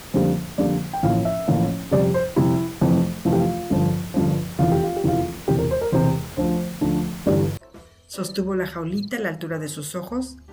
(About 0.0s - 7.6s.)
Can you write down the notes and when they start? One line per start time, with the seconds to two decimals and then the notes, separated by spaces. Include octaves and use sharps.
0.14 F2 D3 G3 A#3 C5
0.58 F2 D3 G3 A#3 D5
0.93 G5
1.03 A1 A2 F3 A#3 F5
1.25 E5
1.47 A1 A2 F3 A#3
1.91 F2 C3 G3 D5
2.14 C5
2.36 F2 C3 G3 E4
2.81 F2 C3 E3 A3
3.25 F2 C3 E3 A3 F4
3.33 G4
3.40 F4
3.70 G1 G2 F3
4.14 G1 G2 F3
4.59 F1 E2 E3 F4
4.72 G4
4.83 F4
4.96 G4
5.04 F1 E2 E3 F4
5.48 E1 E2 C3 G4
5.59 A#4
5.71 C5
5.81 A#4
5.92 E1 E2 C3 C5
6.37 D2 D3 F3 A3 C5
6.81 D2 D3 F3 A3
7.26 G1 G2 E3 G3 D5